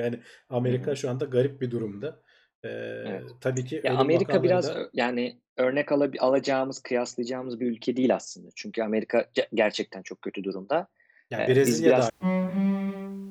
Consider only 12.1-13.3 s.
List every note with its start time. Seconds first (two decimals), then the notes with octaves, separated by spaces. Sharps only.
12.21 F#3
12.50 G3